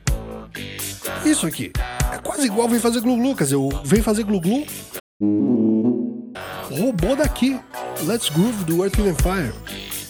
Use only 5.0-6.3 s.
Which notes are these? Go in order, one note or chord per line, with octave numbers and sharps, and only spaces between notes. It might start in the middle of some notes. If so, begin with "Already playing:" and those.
G#2
C#3
B2
A2
B2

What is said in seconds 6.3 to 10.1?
roubou daqui. Let's Groove do Earth, Wind Fire.